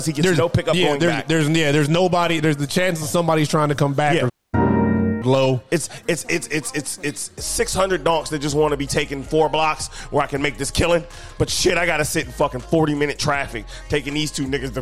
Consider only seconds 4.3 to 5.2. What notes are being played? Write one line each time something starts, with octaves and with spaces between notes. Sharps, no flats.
C2 F#2 D#3 G3 A3 A#4 A#5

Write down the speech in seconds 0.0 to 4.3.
He gets there's, no pickup yeah, going there's, back. There's yeah, there's nobody. There's the chance that somebody's trying to come back Yeah.